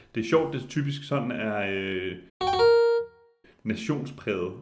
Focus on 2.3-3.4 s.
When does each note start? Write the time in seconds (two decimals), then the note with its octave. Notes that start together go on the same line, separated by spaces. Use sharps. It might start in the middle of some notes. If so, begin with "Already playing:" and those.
2.41 F#4
2.47 G5
2.53 F#4
2.59 A#4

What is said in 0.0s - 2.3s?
det er sjovt, det er typisk sådan er øh,